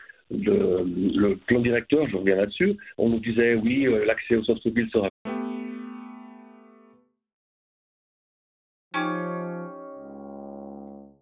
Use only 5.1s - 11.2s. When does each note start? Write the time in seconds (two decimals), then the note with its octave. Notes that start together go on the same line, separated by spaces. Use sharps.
5.25 A3 B3 G4
8.94 F3 C#4 D#4 G4
9.95 C#2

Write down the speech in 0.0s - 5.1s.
le, plan directeur, je reviens là-dessus, on nous disait oui, euh, l'accès au centre-ville sera